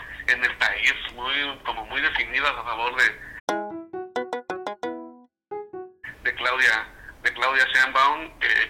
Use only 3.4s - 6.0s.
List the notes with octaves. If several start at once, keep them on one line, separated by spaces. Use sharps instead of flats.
G#3 E4
E4
F#4
B3 F#4
B3
F#3 F#4
G#3
B3 E4
G#4
F#4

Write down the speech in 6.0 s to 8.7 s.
de Claudia de Claudia Sheinbaum,